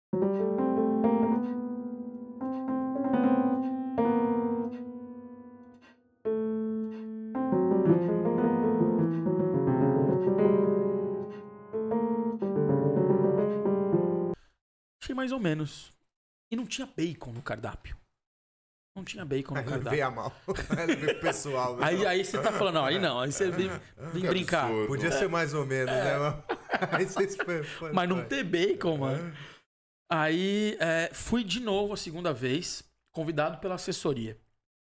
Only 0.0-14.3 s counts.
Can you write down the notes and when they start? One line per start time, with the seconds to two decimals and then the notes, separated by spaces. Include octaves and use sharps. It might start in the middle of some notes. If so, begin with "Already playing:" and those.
0.13 F#3
0.22 G3
0.39 A3
0.58 C4
0.76 A3
1.04 A#3
1.23 A#3
1.32 B3
2.41 C4
2.68 C4
2.95 C#4
3.04 C4
3.13 B3
3.23 C4
3.98 A#3
4.05 B3
6.25 A3
7.35 C4
7.52 F#3
7.71 G3
7.85 E3
7.89 F3
8.08 G#3
8.25 A#3
8.38 B3
8.44 A#3
8.63 A3
8.80 F3
8.99 E3
9.26 F#3
9.39 F#3
9.54 C#3
9.67 C3
9.81 C#3
9.95 D3
10.09 F#3
10.27 G3
10.38 G#3
10.45 G3
10.63 G#3
11.73 A3
11.91 A#3
12.42 G3
12.56 D3
12.69 C#3
12.82 D3
12.96 F#3
13.10 G3
13.24 G3
13.38 G#3
13.65 G3
13.93 F3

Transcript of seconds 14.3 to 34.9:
achei mais ou menos. E não tinha bacon no cardápio. Não tinha bacon no Aí cardápio. veio a mal. Aí veio pessoal. né? Aí, aí você tá falando, não, aí não, aí você vem, vem brincar. absurdo. Podia ser mais ou menos, né, mano? Aí vocês foi, foi, É. Mas não foi. ter bacon, mano. Aí é, fui de novo a segunda vez, convidado pela assessoria.